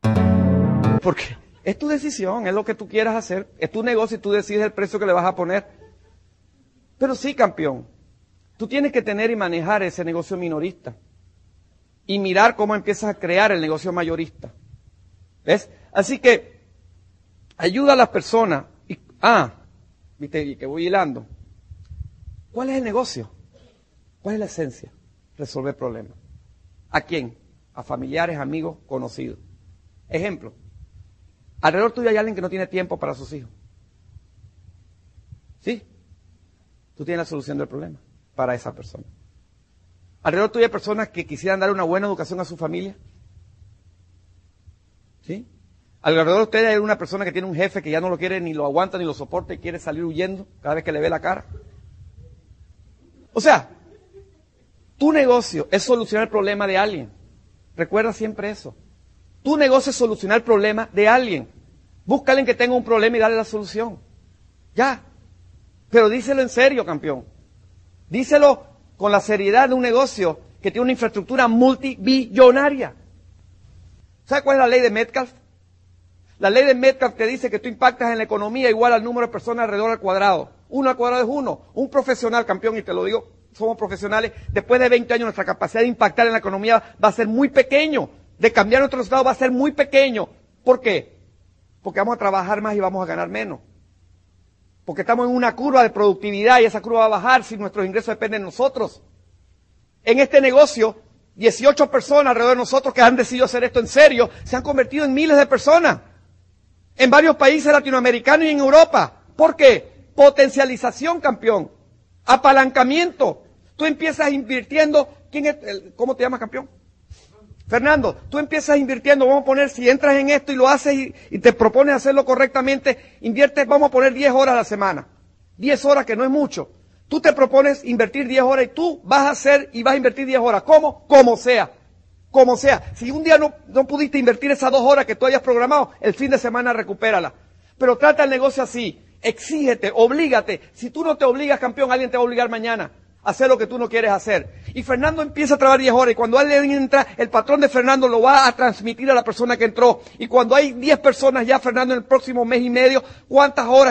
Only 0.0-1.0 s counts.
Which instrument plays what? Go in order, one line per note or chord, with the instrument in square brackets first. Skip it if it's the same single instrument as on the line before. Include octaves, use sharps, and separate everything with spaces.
[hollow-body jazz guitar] A2
[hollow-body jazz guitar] F#2 [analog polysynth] A3
[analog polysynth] C3
D#3
[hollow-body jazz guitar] A2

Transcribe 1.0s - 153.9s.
Porque es tu decisión, es lo que tú quieras hacer, es tu negocio y tú decides el precio que le vas a poner. Pero sí, campeón, tú tienes que tener y manejar ese negocio minorista y mirar cómo empiezas a crear el negocio mayorista. ¿Ves? Así que ayuda a las personas. Y, ah, viste, y que voy hilando. ¿Cuál es el negocio? ¿Cuál es la esencia? Resolver problemas. ¿A quién? A familiares, amigos, conocidos. Ejemplo. Alrededor tuyo hay alguien que no tiene tiempo para sus hijos. ¿Sí? Tú tienes la solución del problema para esa persona. Alrededor tuyo hay personas que quisieran dar una buena educación a su familia. ¿Sí? Alrededor de ustedes hay una persona que tiene un jefe que ya no lo quiere, ni lo aguanta, ni lo soporta y quiere salir huyendo cada vez que le ve la cara. O sea, tu negocio es solucionar el problema de alguien. Recuerda siempre eso. Tu negocio es solucionar el problema de alguien. Busca a que tenga un problema y dale la solución. Ya. Pero díselo en serio, campeón. Díselo con la seriedad de un negocio que tiene una infraestructura multibillonaria. ¿Sabe cuál es la ley de Metcalf? La ley de Metcalf te dice que tú impactas en la economía igual al número de personas alrededor al cuadrado. Uno al cuadrado es uno. Un profesional, campeón, y te lo digo, somos profesionales, después de 20 años nuestra capacidad de impactar en la economía va a ser muy pequeño. De cambiar nuestro estado va a ser muy pequeño. ¿Por qué? Porque vamos a trabajar más y vamos a ganar menos. Porque estamos en una curva de productividad y esa curva va a bajar si nuestros ingresos dependen de nosotros. En este negocio, 18 personas alrededor de nosotros que han decidido hacer esto en serio, se han convertido en miles de personas. En varios países latinoamericanos y en Europa. ¿Por qué? Potencialización, campeón. Apalancamiento. Tú empiezas invirtiendo. ¿Quién es, ¿Cómo te llamas, campeón? Fernando, tú empiezas invirtiendo, vamos a poner, si entras en esto y lo haces y, te propones hacerlo correctamente, inviertes, vamos a poner 10 horas a la semana. 10 horas que no es mucho. Tú te propones invertir 10 horas y tú vas a hacer y vas a invertir 10 horas. ¿Cómo? Como sea. Como sea. Si un día no, pudiste invertir esas dos horas que tú hayas programado, el fin de semana recupérala. Pero trata el negocio así. Exígete, oblígate. Si tú no te obligas, campeón, alguien te va a obligar mañana hacer lo que tú no quieres hacer. Y Fernando empieza a trabajar 10 horas y cuando alguien entra, el patrón de Fernando lo va a transmitir a la persona que entró. Y cuando hay 10 personas ya, Fernando, en el próximo mes y medio, ¿cuántas horas